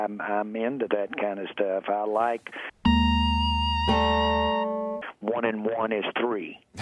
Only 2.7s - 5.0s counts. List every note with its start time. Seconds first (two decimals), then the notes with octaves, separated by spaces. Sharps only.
2.85 D#2 G#3 A#3 A#5
3.88 G3 A3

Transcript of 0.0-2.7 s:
I'm I'm into that kind of stuff. I like